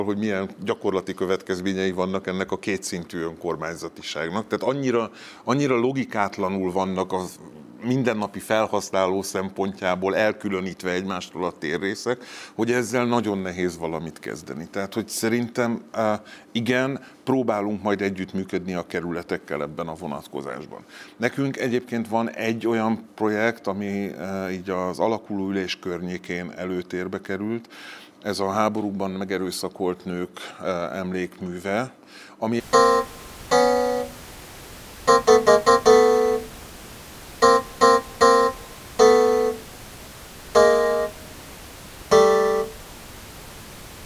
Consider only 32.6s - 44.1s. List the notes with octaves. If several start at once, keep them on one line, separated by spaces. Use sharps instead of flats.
A#3 C4
B3 C#4
A#3 C4
A3 B3
G#3 A#3
A#3 C4
A3 B3
A#3 C4
A#3 C4
A#3 C4
A3 B3
G#3 A#3
G3 A3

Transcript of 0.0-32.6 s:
hogy milyen gyakorlati következményei vannak ennek a kétszintű önkormányzatiságnak. Tehát annyira, annyira logikátlanul vannak az mindennapi felhasználó szempontjából elkülönítve egymástól a térrészek, hogy ezzel nagyon nehéz valamit kezdeni. Tehát, hogy szerintem igen, próbálunk majd együttműködni a kerületekkel ebben a vonatkozásban. Nekünk egyébként van egy olyan projekt, ami így az alakuló ülés környékén előtérbe került, ez a háborúban megerőszakolt nők emlékműve, ami